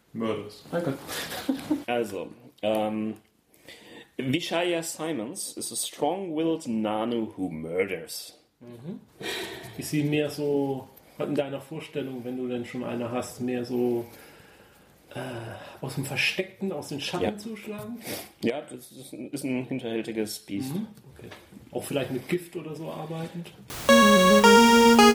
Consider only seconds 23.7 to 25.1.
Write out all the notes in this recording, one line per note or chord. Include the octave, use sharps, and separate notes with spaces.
A#3 C#5
G#3
F#3
G#3
G#3 A#4
A#3
A#3
A#3
G#4